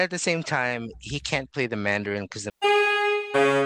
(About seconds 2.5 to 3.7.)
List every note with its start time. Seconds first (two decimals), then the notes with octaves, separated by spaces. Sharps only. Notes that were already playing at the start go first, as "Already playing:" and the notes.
2.63 G#4
3.34 C#3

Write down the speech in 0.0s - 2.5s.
at the same time he can't play the mandarin because the